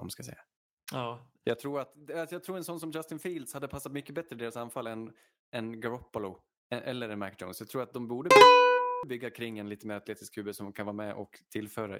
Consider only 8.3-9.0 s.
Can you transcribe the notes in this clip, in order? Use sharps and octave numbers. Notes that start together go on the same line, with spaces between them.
C5
G#4
B4